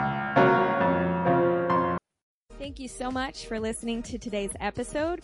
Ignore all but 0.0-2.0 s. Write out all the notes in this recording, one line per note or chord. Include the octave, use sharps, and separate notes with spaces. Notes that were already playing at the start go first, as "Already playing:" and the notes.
Already playing: C#2
C#3 F#3 A#3 C#4
F2
C#3 F3 C4
F2 C6